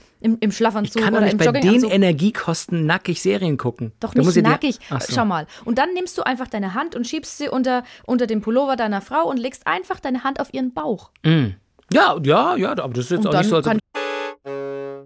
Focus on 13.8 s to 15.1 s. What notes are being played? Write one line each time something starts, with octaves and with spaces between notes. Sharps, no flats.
D4 G#4 A4 B4 C#5
C#3